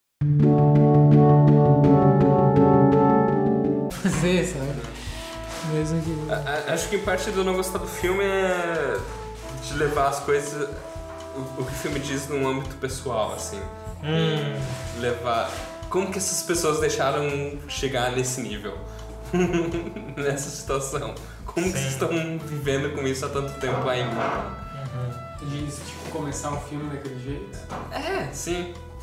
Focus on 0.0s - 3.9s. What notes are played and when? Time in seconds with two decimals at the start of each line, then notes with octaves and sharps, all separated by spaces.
0.21 D3
0.40 A3 D4 F#4
0.58 D3
0.75 A3 D4 F#4
0.94 D3
1.11 A3 D4 F#4
1.29 D3
1.47 A3 D4 F#4
1.65 C#3
1.84 G3 C#4 F#4 A4
2.02 C#3
2.20 G3 C#4 F#4 A4
2.39 C#3
2.56 G3 C#4 F#4 A4
2.74 C#3
2.92 G3 C#4 F#4 A4
3.10 A3
3.28 D4 G4
3.46 A3
3.64 D4 G4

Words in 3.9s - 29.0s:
fazer, sabe? Mesmo que. A- a- Acho que parte do não gostar do filme é de levar as coisas. O, o que o filme diz num âmbito pessoal, assim. Hum. Levar. Como que essas pessoas deixaram chegar nesse nível? Nessa situação? Como que Sim. vocês estão vivendo com isso há tanto tempo ainda? Tu diz, tipo, começar um filme daquele jeito? É, sim.